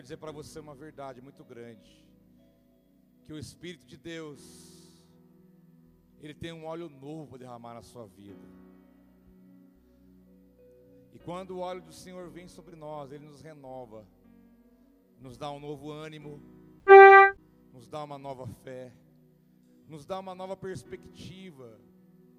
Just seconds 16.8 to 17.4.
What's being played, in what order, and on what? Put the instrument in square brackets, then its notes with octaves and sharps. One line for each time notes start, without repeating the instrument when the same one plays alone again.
[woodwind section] G4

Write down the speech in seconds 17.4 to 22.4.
nos dá uma nova fé, nos dá uma nova perspectiva,